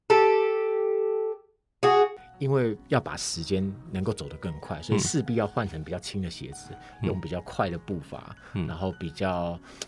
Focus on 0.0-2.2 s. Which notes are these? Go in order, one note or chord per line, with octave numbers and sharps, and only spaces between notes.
G4 A4
F#4 G#4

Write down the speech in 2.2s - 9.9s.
因为要把时间能够走得更快，所以势必要换成比较轻的鞋子，嗯、用比较快的步伐，嗯、然后比较。